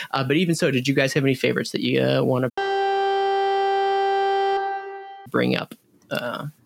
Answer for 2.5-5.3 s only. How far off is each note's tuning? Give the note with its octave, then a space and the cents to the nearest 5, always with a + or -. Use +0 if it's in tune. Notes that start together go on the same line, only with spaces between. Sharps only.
G4 +0